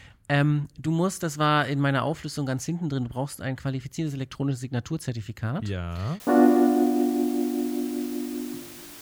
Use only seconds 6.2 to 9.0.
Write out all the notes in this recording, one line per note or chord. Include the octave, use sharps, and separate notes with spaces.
B3 D4 F4 F#4 D5